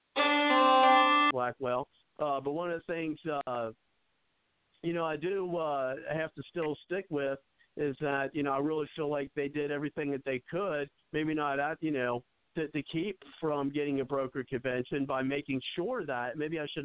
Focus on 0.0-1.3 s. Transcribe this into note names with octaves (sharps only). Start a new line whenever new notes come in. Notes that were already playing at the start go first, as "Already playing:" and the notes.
D4
C4
D4